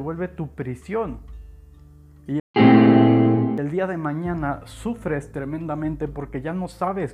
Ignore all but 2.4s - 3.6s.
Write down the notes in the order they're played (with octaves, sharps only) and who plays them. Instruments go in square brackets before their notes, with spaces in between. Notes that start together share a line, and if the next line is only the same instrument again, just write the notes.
[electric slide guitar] A#2 A3 C4 E4 G4 G#4